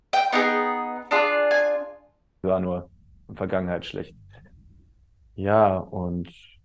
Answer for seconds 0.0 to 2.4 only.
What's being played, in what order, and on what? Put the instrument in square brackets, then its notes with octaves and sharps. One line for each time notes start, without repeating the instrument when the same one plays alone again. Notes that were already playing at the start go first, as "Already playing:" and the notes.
[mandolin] G5
B3 D#4 G#4 G5
D4 F4 G#4
G#5